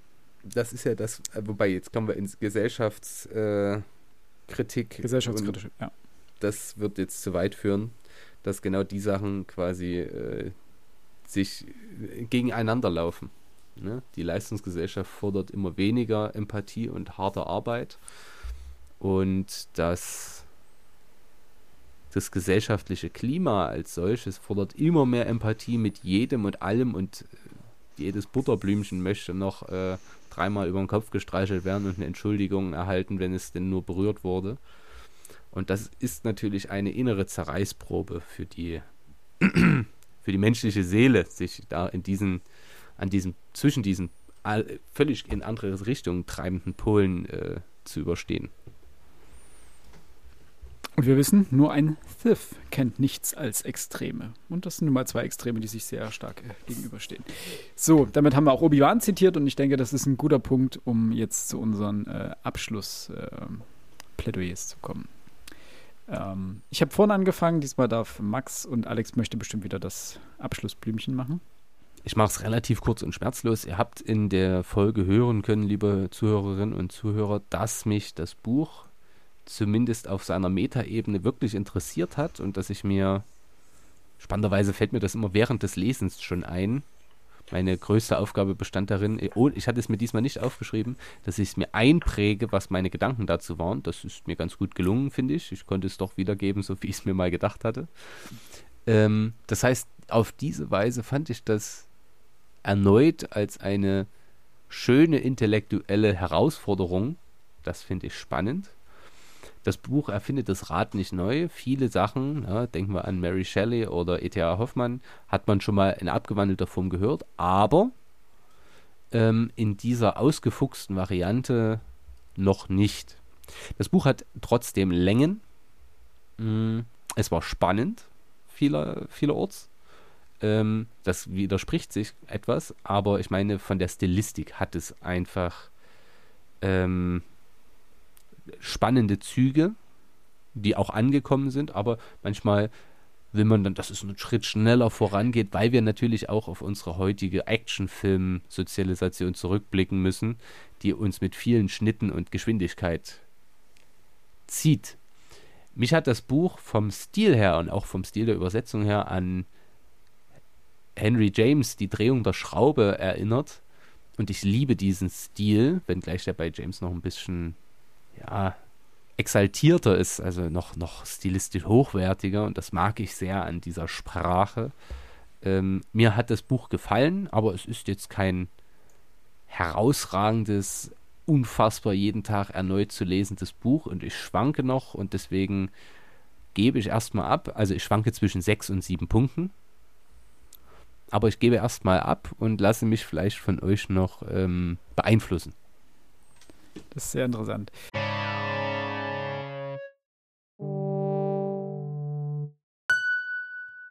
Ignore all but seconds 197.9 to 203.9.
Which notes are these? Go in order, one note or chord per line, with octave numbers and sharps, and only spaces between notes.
G#2 C#3 C#5 D5 A5 B5
D3 G3
F#6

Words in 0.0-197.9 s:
Das ist ja das, äh, wobei jetzt kommen wir ins Gesellschaftskritik. Äh, Gesellschaftskritisch, ja. Das wird jetzt zu weit führen, dass genau die Sachen quasi äh, sich äh, gegeneinander laufen. Ne? Die Leistungsgesellschaft fordert immer weniger Empathie und harte Arbeit und das das gesellschaftliche Klima als solches fordert immer mehr Empathie mit jedem und allem und äh, jedes Butterblümchen möchte noch äh, dreimal über den Kopf gestreichelt werden und eine Entschuldigung erhalten, wenn es denn nur berührt wurde. Und das ist natürlich eine innere Zerreißprobe für die, für die menschliche Seele, sich da in diesen, an diesem, zwischen diesen völlig in andere Richtungen treibenden Polen äh, zu überstehen. Und wir wissen, nur ein Thief kennt nichts als Extreme. Und das sind nun mal zwei Extreme, die sich sehr stark äh, gegenüberstehen. So, damit haben wir auch Obi-Wan zitiert und ich denke, das ist ein guter Punkt, um jetzt zu unseren äh, Abschlussplädoyers äh, zu kommen. Ähm, ich habe vorhin angefangen, diesmal darf Max und Alex möchte bestimmt wieder das Abschlussblümchen machen. Ich mache es relativ kurz und schmerzlos. Ihr habt in der Folge hören können, liebe Zuhörerinnen und Zuhörer, dass mich das Buch zumindest auf seiner Metaebene wirklich interessiert hat und dass ich mir, spannenderweise fällt mir das immer während des Lesens schon ein. Meine größte Aufgabe bestand darin, äh, oh, ich hatte es mir diesmal nicht aufgeschrieben, dass ich es mir einpräge, was meine Gedanken dazu waren. Das ist mir ganz gut gelungen, finde ich. Ich konnte es doch wiedergeben, so wie ich es mir mal gedacht hatte. Ähm, das heißt, auf diese Weise fand ich das erneut als eine schöne intellektuelle Herausforderung. Das finde ich spannend. Das Buch erfindet das Rad nicht neu. Viele Sachen, ja, denken wir an Mary Shelley oder E.T.A. Hoffmann, hat man schon mal in abgewandelter Form gehört, aber ähm, in dieser ausgefuchsten Variante noch nicht. Das Buch hat trotzdem Längen. Mm, es war spannend vieler, vielerorts. Ähm, das widerspricht sich etwas, aber ich meine, von der Stilistik hat es einfach ähm, spannende Züge, die auch angekommen sind, aber manchmal will man dann, dass es einen Schritt schneller vorangeht, weil wir natürlich auch auf unsere heutige Actionfilm-Sozialisation zurückblicken müssen, die uns mit vielen Schnitten und Geschwindigkeit zieht. Mich hat das Buch vom Stil her und auch vom Stil der Übersetzung her an Henry James, die Drehung der Schraube, erinnert. Und ich liebe diesen Stil, wenngleich der bei James noch ein bisschen, ja, exaltierter ist, also noch, noch stilistisch hochwertiger. Und das mag ich sehr an dieser Sprache. Ähm, mir hat das Buch gefallen, aber es ist jetzt kein herausragendes, unfassbar jeden Tag erneut zu lesendes Buch und ich schwanke noch und deswegen gebe ich erstmal ab. Also ich schwanke zwischen sechs und sieben Punkten. Aber ich gebe erstmal ab und lasse mich vielleicht von euch noch ähm, beeinflussen. Das ist sehr interessant.